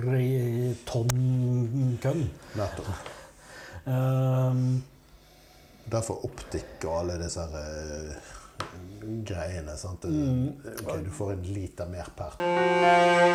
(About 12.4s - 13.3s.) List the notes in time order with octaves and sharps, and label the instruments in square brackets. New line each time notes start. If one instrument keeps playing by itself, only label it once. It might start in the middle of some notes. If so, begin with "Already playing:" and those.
Already playing: [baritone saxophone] F3
[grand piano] F#4
F4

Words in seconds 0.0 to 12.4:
i tonn kønn. nettopp. um, Derfor optikk og alle disse her, eh, greiene. Sant? Mm. Ok, du får en liter mer per